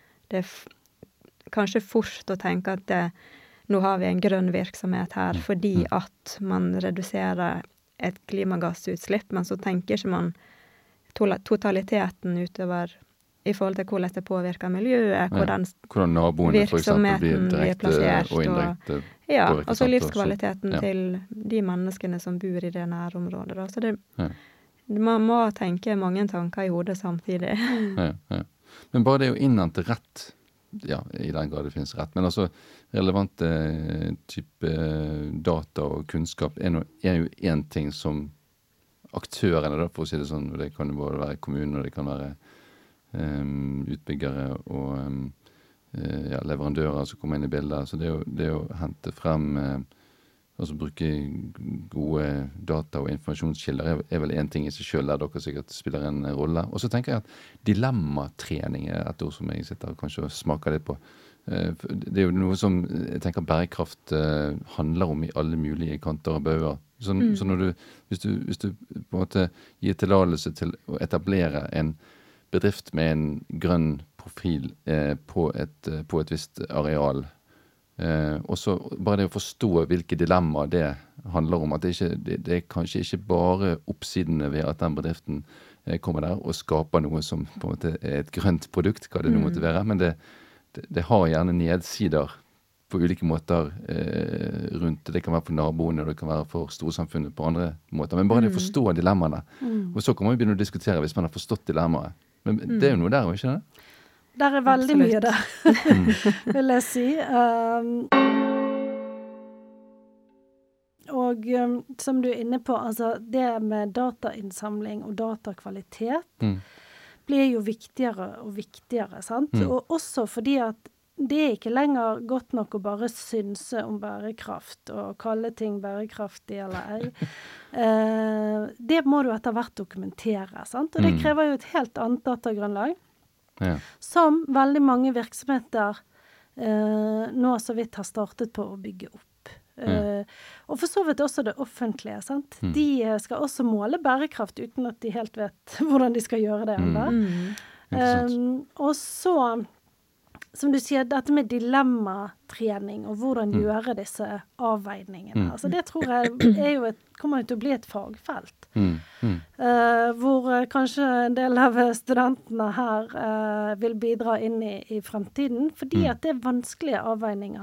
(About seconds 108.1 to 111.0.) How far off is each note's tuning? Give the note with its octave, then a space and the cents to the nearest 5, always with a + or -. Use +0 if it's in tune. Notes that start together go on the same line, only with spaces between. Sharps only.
A3 +0 C#4 -40 G4 -15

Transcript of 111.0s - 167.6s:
og um, som du er inne på, altså det med datainnsamling og datakvalitet Mm. blir jo viktigere og viktigere, sant. Mm. Og også fordi at det er ikke lenger godt nok å bare synse om bærekraft og kalle ting bærekraftig eller ei. Eh, det må du etter hvert dokumentere, sant. Og det Mm. krever jo et helt annet datagrunnlag Ja. som veldig mange virksomheter eh, nå så vidt har startet på å bygge opp. Eh, og for så vidt også det offentlige. sant? Mm. De eh, skal også måle bærekraft uten at de helt vet hvordan de skal gjøre det. ennå. Mm. Um, og så, som du sier, dette med dilemmatrening og hvordan Mm. gjøre disse avveiningene. Mm. Altså Det tror jeg jo et, kommer jo til å bli et fagfelt. Mm. Mm. Uh, hvor eh, kanskje en del av studentene her uh, vil bidra inn i, i fremtiden. Fordi Mm. at det er vanskelige avveininger.